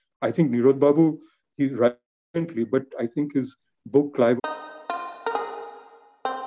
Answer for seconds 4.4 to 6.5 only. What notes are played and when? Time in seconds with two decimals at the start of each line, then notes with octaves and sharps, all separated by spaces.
4.44 D#4
4.90 F4
5.26 A#4
5.35 G#4
6.25 C4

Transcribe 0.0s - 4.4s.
I think Nirad Babu, he rightly, but I think his book Clive